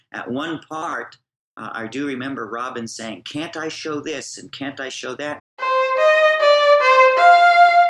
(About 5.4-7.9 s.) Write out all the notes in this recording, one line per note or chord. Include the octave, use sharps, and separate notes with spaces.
C5
D#5
D5
C5
F5